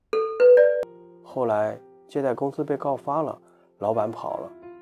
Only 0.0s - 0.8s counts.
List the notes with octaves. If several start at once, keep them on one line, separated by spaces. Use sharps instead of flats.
A4
B4
D5